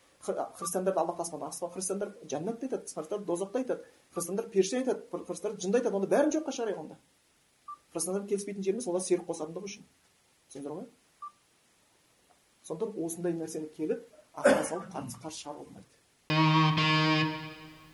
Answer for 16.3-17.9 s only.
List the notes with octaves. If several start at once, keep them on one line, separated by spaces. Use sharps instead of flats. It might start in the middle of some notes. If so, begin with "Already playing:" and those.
Already playing: D#3
D#3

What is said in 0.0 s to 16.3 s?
Христиандар аллах аспанда аспан христиандар жәннатты айтады христиандар дозақты айтады. Христиандар періште айтады христиандар жынды айтады. Оны бәрін жоққа шығарайық онда. Христиандардың келіспейтін жеріміз олар серік қосатындығы үшін. Түсіндіңдер ғой сондықтан осындай нәрсені келіп ақылға салып қарсы шығаруға болмайды